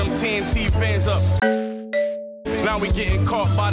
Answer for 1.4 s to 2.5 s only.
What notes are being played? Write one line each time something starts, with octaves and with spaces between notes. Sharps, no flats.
A3 A4 C#5
D5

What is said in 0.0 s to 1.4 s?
them TNT vans up.